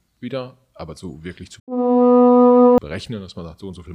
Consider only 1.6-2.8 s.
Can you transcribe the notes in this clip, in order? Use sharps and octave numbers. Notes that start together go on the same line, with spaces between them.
B3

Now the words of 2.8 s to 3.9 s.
berechnen, dass man sagt, so und so viele